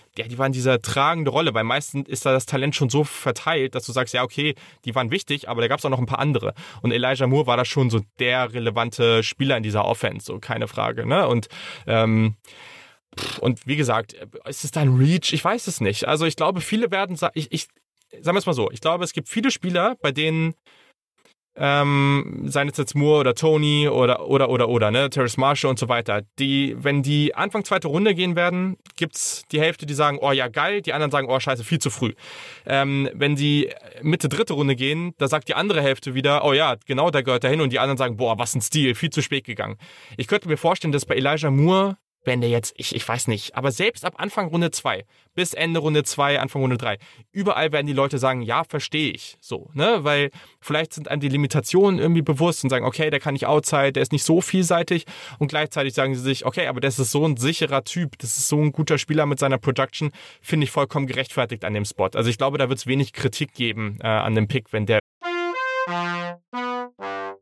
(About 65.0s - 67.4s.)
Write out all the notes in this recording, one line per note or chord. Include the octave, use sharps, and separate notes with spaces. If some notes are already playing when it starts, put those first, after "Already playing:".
F4
C5
F3
B3
G2